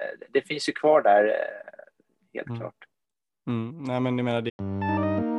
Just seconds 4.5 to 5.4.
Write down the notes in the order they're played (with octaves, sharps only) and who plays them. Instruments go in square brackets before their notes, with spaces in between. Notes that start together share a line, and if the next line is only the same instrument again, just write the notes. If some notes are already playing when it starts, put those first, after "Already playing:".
[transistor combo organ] G2
A5
D#4
D5
D#5
A#3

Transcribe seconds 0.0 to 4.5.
det finns ju kvar där, helt Mm. klart. Mm, nej, men jag menar, det